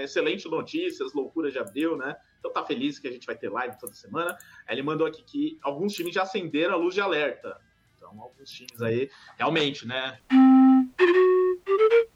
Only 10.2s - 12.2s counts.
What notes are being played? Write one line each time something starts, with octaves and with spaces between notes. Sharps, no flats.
C4
F#4
F4
F#4
G4
A4
A#4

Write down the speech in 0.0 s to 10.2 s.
Excelente notícias, loucura de abril, né? Então tá feliz que a gente vai ter live toda semana. Ele mandou aqui que alguns times já acenderam a luz de alerta. Então, alguns times aí, realmente, né?